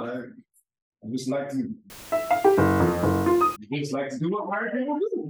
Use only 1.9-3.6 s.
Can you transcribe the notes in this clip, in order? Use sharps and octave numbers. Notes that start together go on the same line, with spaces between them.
E5
F5
G4
F#1
F2
F#1
F4
D#6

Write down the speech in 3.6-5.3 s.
just like to do what married people do.